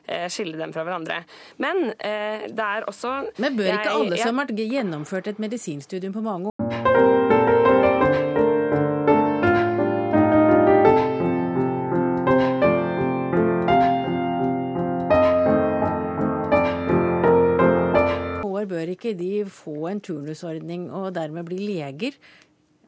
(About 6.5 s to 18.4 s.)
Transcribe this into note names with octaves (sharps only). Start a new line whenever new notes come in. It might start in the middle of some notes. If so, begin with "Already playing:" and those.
A#2
C5
G3 C4 A#4
A#2 A4
A#4
G3 C4 C5
D5
D3 C5
A3 D4 A#4
D3
A3 D4 A4
A2 F4
G3 D4
A2 D#4
D#4
G3 D4 F4
G4
C3 A4
F3 C4
C3
F3 C4
C3 C5
F3 A3 D5
C3
F3 A3
C3 F5
F3 C4
C3
F3 C4
F2 D#5
D#3 A3 C4
F2
D#3 A3 C4
F2 D5
C3 F3 A3
F2 A#4
C3 F3 A3 C5
F2 D5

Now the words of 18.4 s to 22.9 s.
år, bør ikke de få en turnusordning og dermed bli leger?